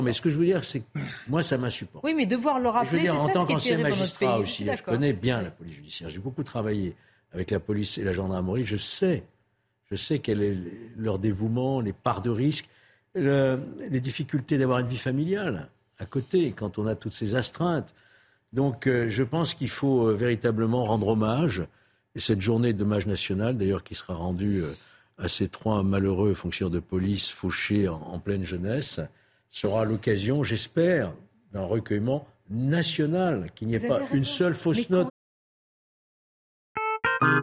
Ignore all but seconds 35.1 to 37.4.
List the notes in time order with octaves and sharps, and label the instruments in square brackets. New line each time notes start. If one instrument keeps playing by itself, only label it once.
[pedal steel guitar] A4
A#4 C5
[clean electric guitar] C3 D#3 [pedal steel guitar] G#4 D#6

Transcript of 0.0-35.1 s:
Mais ce que je veux dire, c'est que moi, ça m'insupporte. Oui, mais devoir le rappeler. Je veux dire, en tant qu'ancien magistrat aussi, je connais bien la police judiciaire. J'ai beaucoup travaillé avec la police et la gendarmerie. Je sais, je sais quel est leur dévouement, les parts de risque, les difficultés d'avoir une vie familiale à côté quand on a toutes ces astreintes. Donc, euh, je pense qu'il faut euh, véritablement rendre hommage. Et cette journée d'hommage national, d'ailleurs, qui sera rendue. Euh, à ces trois malheureux fonctionnaires de police fauchés en, pleine jeunesse sera l'occasion, j'espère, d'un recueillement national, qu'il n'y ait pas une seule fausse Mais note.